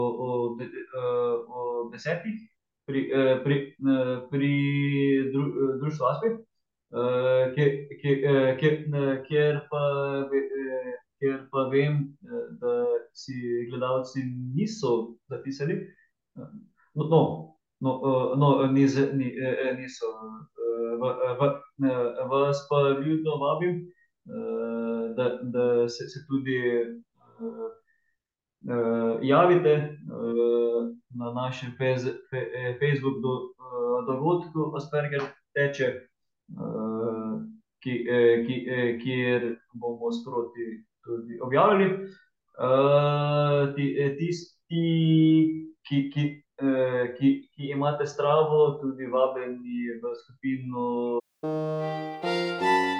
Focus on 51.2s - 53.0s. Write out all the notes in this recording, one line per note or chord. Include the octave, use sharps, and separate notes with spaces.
D#3
G4
F3 A#4 F5
F#2 A5 B5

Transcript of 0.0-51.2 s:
o, de, uh, o desetih pri, pri, pri dru, društvu Aspi, uh, kjer, pa kjer pa vem, da si gledalci niso zapisali. No, no, no, no ni, uh, niso, vas pa vljudno vabim, da, da se, se tudi uh, javite uh, na našem fez, fe, Facebook do, uh, dogodku Asperger teče, ki, eh, ki, eh, kjer bomo sproti tudi objavljali. Uh, ti, eh, tisti, ki, ki, eh, ki, ki imate stravo, tudi vabljeni v skupino